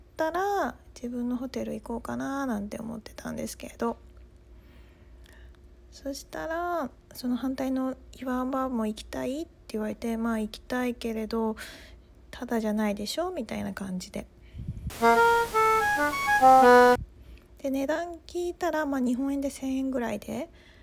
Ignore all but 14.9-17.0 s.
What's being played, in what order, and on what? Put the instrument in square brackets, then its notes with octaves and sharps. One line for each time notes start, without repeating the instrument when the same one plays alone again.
[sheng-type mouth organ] A#3
A#4
A4
G#5
D4
C#6
G#5
C4
B3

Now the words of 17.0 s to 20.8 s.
で値段聞いたら、まあ、日本円で1,000円ぐらいで